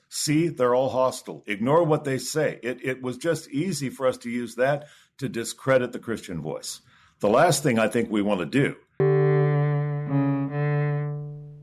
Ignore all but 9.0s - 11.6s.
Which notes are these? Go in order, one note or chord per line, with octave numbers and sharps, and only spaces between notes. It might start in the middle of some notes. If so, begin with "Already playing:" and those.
Already playing: D3 G4
C#3
D3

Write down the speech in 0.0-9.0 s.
See, they're all hostile. Ignore what they say. It, it was just easy for us to use that to discredit the Christian voice. The last thing I think we want to do